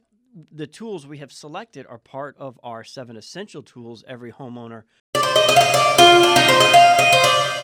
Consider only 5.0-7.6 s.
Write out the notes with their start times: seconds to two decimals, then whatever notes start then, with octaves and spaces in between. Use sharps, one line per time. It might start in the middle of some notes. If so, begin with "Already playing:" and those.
5.15 D5
5.23 C5
5.36 D#5
5.49 D#5
5.56 F5
5.61 D#5
5.74 D5
5.98 F4
6.23 D4
6.36 D#4
6.48 C5
6.60 D#5
6.74 F5
6.99 D#5
7.12 C5
7.24 D5